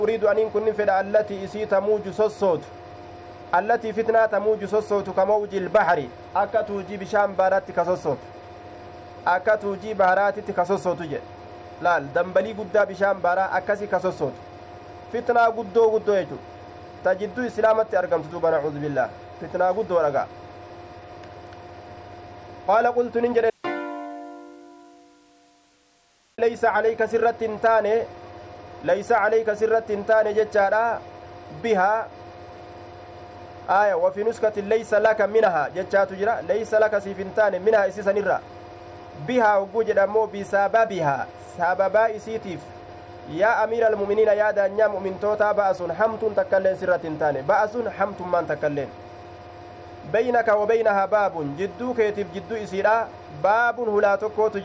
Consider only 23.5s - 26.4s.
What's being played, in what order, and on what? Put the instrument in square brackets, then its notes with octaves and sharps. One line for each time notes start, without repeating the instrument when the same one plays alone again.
[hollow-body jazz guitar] D4 [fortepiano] F4 F#5 [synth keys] B4 F5